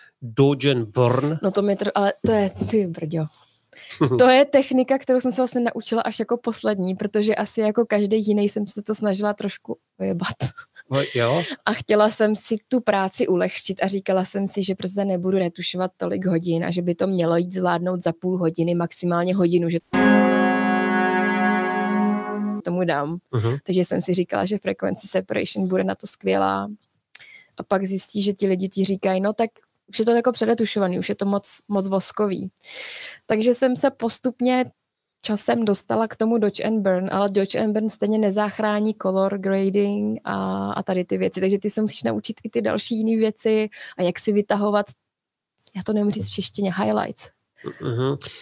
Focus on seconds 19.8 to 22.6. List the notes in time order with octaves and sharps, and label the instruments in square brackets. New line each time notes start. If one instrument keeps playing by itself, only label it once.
[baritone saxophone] F#3 [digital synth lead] G#3 [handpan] C4 [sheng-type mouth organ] F#4